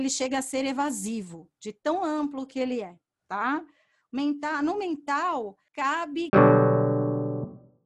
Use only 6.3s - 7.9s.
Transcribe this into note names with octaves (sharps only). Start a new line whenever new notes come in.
B2 D3 F#3 G3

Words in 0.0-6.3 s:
ele chega a ser evasivo, de tão amplo que ele é, tá? Mental, no mental cabe